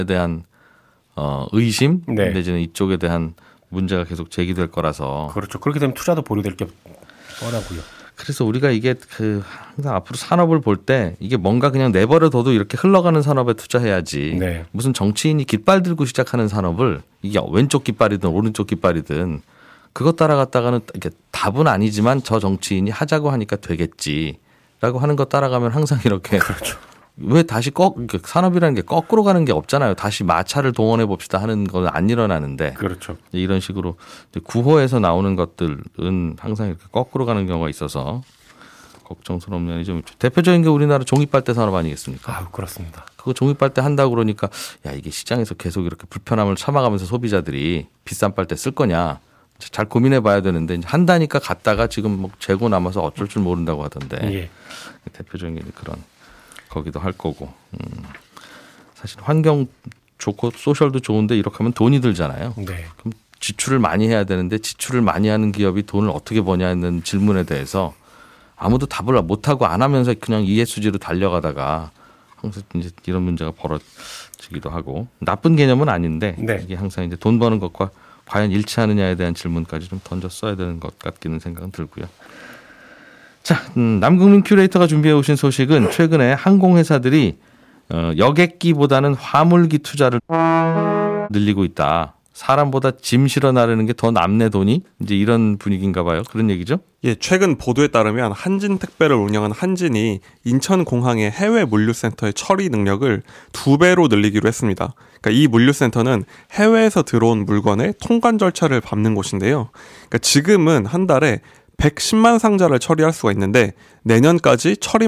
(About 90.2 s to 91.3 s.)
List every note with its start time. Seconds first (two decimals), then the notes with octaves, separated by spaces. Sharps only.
90.31 E3
90.76 G#3